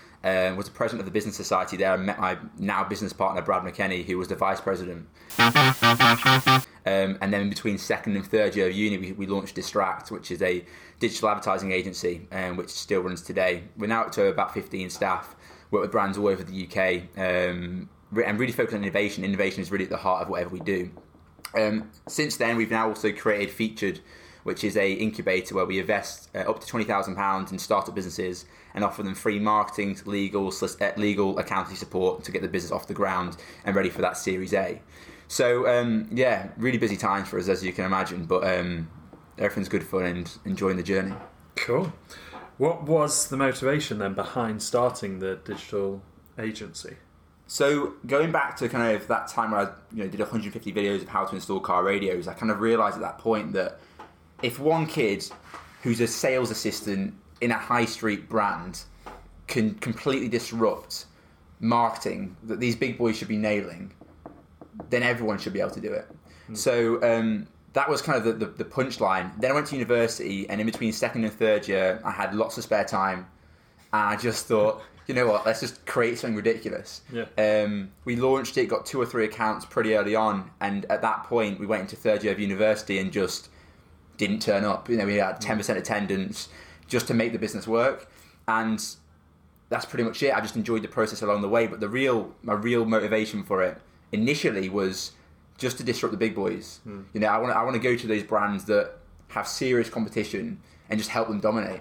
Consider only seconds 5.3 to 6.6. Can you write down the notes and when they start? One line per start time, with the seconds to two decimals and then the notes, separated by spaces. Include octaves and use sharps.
5.39 A#2
5.56 D3
5.61 C3
5.83 A#2
6.00 C3
6.04 A#2
6.26 C3
6.47 C3